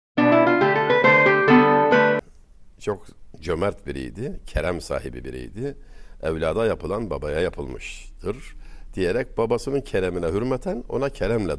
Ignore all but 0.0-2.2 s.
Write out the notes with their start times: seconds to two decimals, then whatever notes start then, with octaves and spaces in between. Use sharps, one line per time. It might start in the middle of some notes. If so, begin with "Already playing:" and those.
0.17 B2 B3 D4
0.32 E4
0.47 F4
0.61 D3 A3 G4
0.75 A4
0.90 B4
1.04 D3 A3 C5
1.26 G4
1.48 D3 G3 B3 A4
1.91 D3 A3 B4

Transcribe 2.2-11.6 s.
çok cömert biriydi, kerem sahibi biriydi. Evlada yapılan babaya yapılmıştır diyerek babasının keremine hürmeten ona keremle